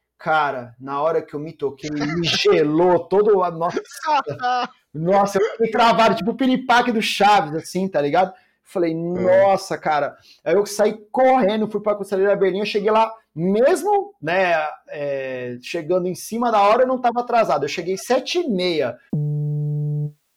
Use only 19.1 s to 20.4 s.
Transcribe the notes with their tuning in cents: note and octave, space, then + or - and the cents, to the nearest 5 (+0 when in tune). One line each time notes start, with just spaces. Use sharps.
D3 +15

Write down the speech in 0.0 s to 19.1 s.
Cara, na hora que eu me toquei, me gelou todo a nossa. Nossa, eu fiquei travado, tipo o piripaque do Chaves, assim, tá ligado? Falei, nossa, cara. Aí eu saí correndo, fui pra Conselheira Berlim, eu cheguei lá, mesmo, né, é, chegando em cima da hora, eu não tava atrasado. Eu cheguei sete e meia.